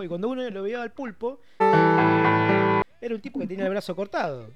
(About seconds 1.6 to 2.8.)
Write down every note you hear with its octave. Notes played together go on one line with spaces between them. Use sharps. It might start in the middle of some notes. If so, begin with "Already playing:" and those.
Already playing: G3 A4
E3
A2
A2
G3